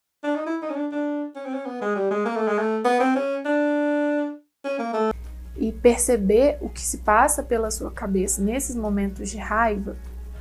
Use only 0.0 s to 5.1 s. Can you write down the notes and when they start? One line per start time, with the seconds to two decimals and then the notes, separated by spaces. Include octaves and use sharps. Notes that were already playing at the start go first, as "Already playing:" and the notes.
0.23 D4
0.36 D#4
0.46 E4
0.62 D#4
0.70 C#4
0.76 D4
0.91 D4
1.36 C#4
1.45 C4
1.54 C#4
1.66 B3
1.81 G#3
1.95 G3
2.11 G#3
2.25 A#3
2.36 A3
2.48 G#3
2.58 A3
2.85 B3
3.00 C4
3.15 C#4
3.45 D4
4.65 C#4
4.79 A#3
4.93 A3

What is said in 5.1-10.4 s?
E perceber o que se passa pela sua cabeça nesses momentos de raiva